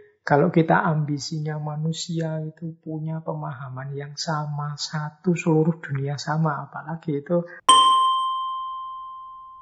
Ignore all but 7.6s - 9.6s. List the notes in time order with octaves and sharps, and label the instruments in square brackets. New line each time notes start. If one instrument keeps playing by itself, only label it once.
[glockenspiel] C6 G7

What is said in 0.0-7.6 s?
kalau kita ambisinya manusia itu punya pemahaman yang sama, satu seluruh dunia sama, apalagi itu